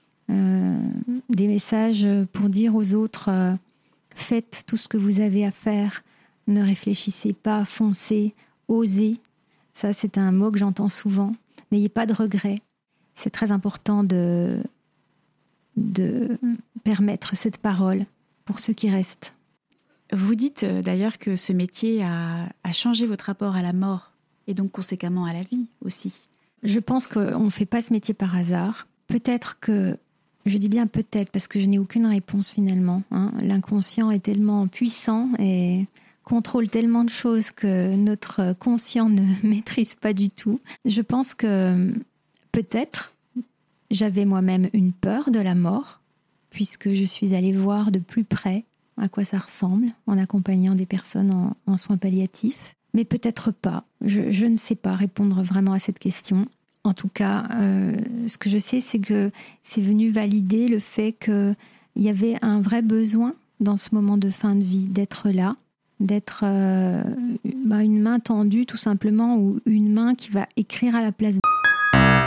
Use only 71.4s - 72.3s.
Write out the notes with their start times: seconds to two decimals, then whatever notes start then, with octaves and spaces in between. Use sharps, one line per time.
71.44 D#6
71.64 G#6
71.93 C2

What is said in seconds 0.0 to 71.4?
euh, des messages pour dire aux autres euh, faites tout ce que vous avez à faire, ne réfléchissez pas, foncez, osez. Ça, c'est un mot que j'entends souvent. N'ayez pas de regrets. C'est très important de, de permettre cette parole pour ceux qui restent. Vous dites euh, d'ailleurs que ce métier a, a changé votre rapport à la mort et donc conséquemment à la vie aussi. Je pense qu'on ne fait pas ce métier par hasard. Peut-être que, je dis bien peut-être parce que je n'ai aucune réponse finalement. Hein. L'inconscient est tellement puissant et contrôle tellement de choses que notre conscient ne maîtrise pas du tout. Je pense que peut-être j'avais moi-même une peur de la mort puisque je suis allée voir de plus près à quoi ça ressemble en accompagnant des personnes en, soins palliatifs mais peut-être pas. Je, ne sais pas répondre vraiment à cette question. En tout cas, euh, ce que je sais, c'est que c'est venu valider le fait qu'il y avait un vrai besoin dans ce moment de fin de vie d'être là, d'être euh, bah, une main tendue tout simplement ou une main qui va écrire à la place